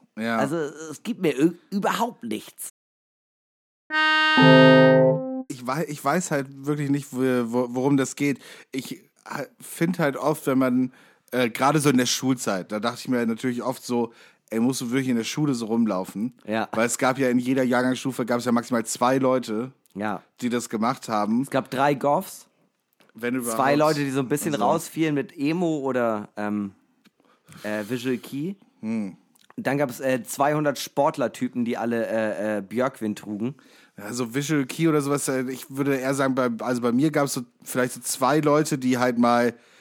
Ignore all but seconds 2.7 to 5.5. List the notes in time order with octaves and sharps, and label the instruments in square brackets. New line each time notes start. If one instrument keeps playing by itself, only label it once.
[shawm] D#4
[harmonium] C3 [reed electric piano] D#3 A4 A5 [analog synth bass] C4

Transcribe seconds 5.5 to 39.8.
ich weiß, ich weiß halt wirklich nicht, wo, wo, worum das geht. Ich finde halt oft, wenn man, äh, gerade so in der Schulzeit, da dachte ich mir natürlich oft so, ey, musst du wirklich in der Schule so rumlaufen? Ja. Weil es gab ja in jeder Jahrgangsstufe, gab es ja maximal zwei Leute, ja. die das gemacht haben. Es gab drei Goffs, Wenn überhaupt. zwei Leute, die so ein bisschen Also, rausfielen mit Emo oder ähm, äh, Visual Key. Hm. Dann gab es äh, 200 Sportlertypen, die alle äh, äh, Björkwind trugen. Ja, so Visual Key oder sowas, äh, ich würde eher sagen, bei, also bei mir gab es so vielleicht so zwei Leute, die halt mal,